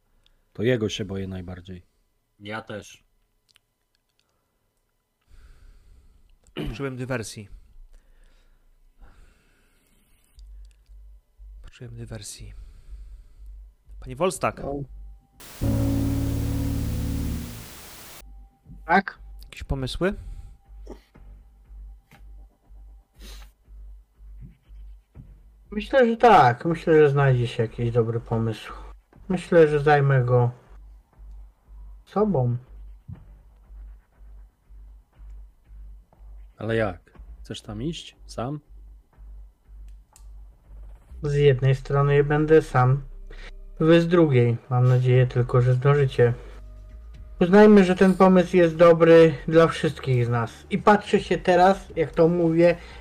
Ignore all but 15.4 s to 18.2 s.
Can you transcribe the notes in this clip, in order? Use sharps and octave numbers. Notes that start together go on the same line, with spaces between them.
D1 A1 A2 C#4